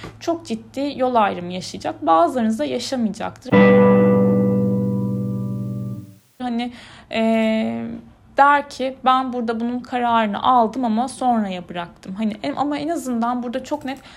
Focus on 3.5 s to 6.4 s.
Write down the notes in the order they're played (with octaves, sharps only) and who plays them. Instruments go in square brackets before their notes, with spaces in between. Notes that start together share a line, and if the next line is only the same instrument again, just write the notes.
[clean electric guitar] B1 G#2 G3 D4 B4